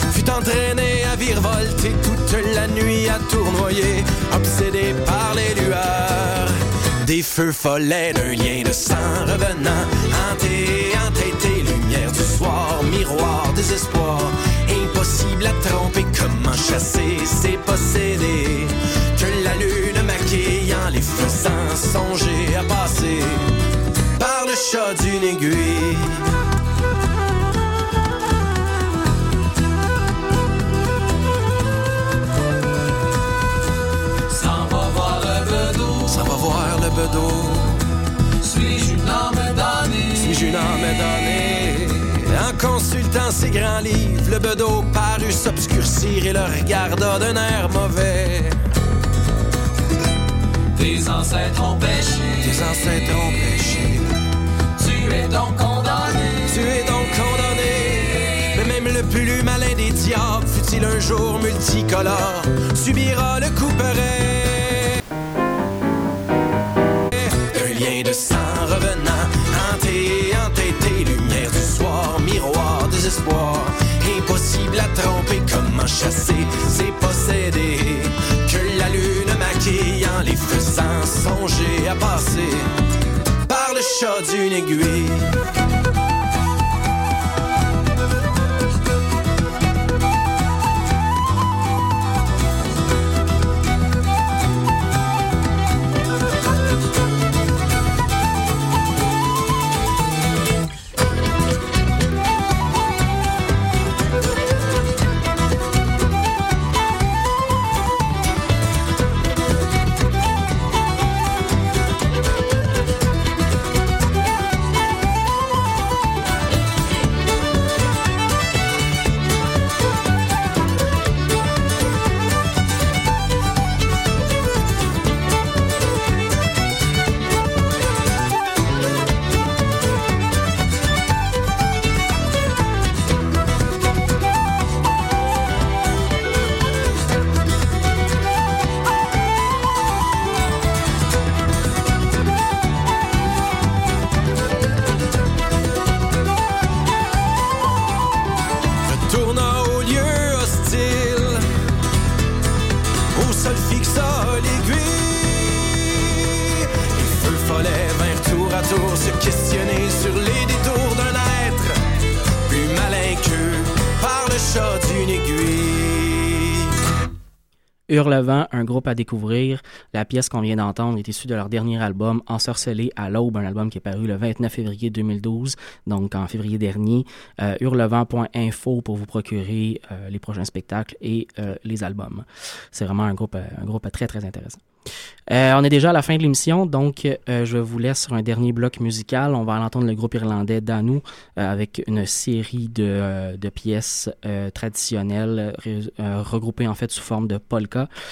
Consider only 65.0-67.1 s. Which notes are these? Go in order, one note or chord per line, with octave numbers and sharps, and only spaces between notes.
D#3
G#3 C4 F4
G2
E3 A3 C#4
G2
D#3 F#3 B3 D#4
G#2
E3 G3 B3 D#4